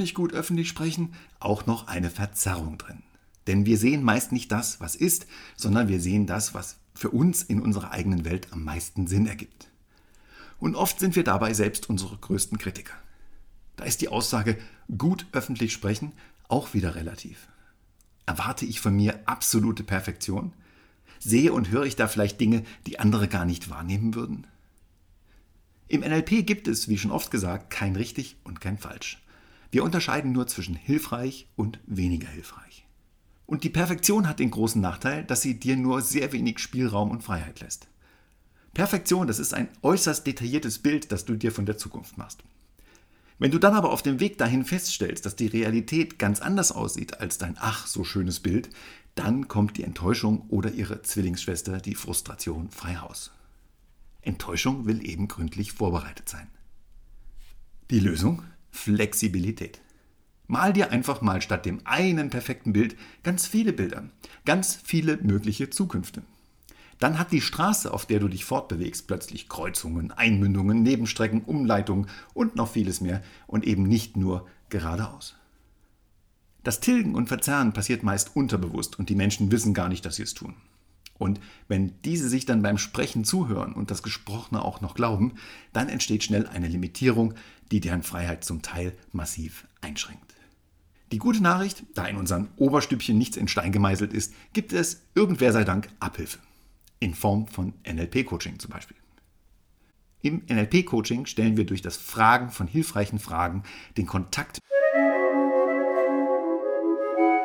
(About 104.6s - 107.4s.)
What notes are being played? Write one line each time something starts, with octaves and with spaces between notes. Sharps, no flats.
C#5
D#5
C#4 E5
F#4 C5
C#4
F#4 C5
C#4 E5
C#5
F#4 C5 D#5
E5
C#4
F#4 C5
E4
G#4 C#5
E4
G#4 C#5
E4 F#5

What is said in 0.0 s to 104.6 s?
nicht gut öffentlich sprechen, auch noch eine Verzerrung drin. Denn wir sehen meist nicht das, was ist, sondern wir sehen das, was für uns in unserer eigenen Welt am meisten Sinn ergibt. Und oft sind wir dabei selbst unsere größten Kritiker. Da ist die Aussage, gut öffentlich sprechen, auch wieder relativ. Erwarte ich von mir absolute Perfektion? Sehe und höre ich da vielleicht Dinge, die andere gar nicht wahrnehmen würden? Im NLP gibt es, wie schon oft gesagt, kein richtig und kein falsch. Wir unterscheiden nur zwischen hilfreich und weniger hilfreich. Und die Perfektion hat den großen Nachteil, dass sie dir nur sehr wenig Spielraum und Freiheit lässt. Perfektion, das ist ein äußerst detailliertes Bild, das du dir von der Zukunft machst. Wenn du dann aber auf dem Weg dahin feststellst, dass die Realität ganz anders aussieht als dein ach so schönes Bild, dann kommt die Enttäuschung oder ihre Zwillingsschwester, die Frustration, frei Haus. Enttäuschung will eben gründlich vorbereitet sein. Die Lösung? Flexibilität. Mal dir einfach mal statt dem einen perfekten Bild ganz viele Bilder, ganz viele mögliche Zukünfte. Dann hat die Straße, auf der du dich fortbewegst, plötzlich Kreuzungen, Einmündungen, Nebenstrecken, Umleitungen und noch vieles mehr und eben nicht nur geradeaus. Das Tilgen und Verzerren passiert meist unterbewusst und die Menschen wissen gar nicht, dass sie es tun. Und wenn diese sich dann beim Sprechen zuhören und das Gesprochene auch noch glauben, dann entsteht schnell eine Limitierung, die deren Freiheit zum Teil massiv einschränkt. Die gute Nachricht, da in unserem Oberstübchen nichts in Stein gemeißelt ist, gibt es irgendwer sei Dank Abhilfe. In Form von NLP-Coaching zum Beispiel. Im NLP-Coaching stellen wir durch das Fragen von hilfreichen Fragen den Kontakt